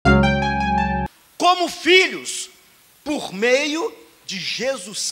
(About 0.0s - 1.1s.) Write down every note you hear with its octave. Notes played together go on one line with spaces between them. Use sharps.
C#2 C#3 F#3 F5
G5
G#5
G#5
A5